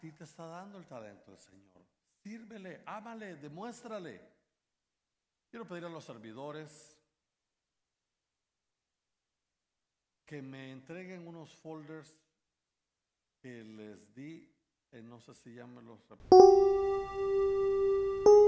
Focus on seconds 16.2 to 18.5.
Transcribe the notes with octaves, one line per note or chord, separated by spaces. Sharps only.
F#4
G4
G#4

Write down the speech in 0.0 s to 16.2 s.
ti te está dando el talento el Señor. Sírvele, ámale, demuéstrale. Quiero pedir a los servidores que me entreguen unos folders que les di, no sé si ya me los...